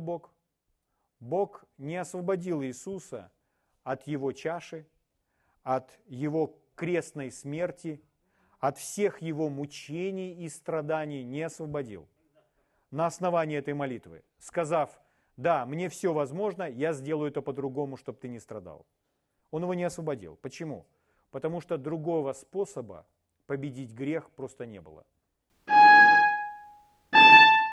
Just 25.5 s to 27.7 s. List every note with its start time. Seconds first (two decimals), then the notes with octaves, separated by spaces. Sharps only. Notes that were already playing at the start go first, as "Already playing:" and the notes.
25.71 G#5
27.14 A5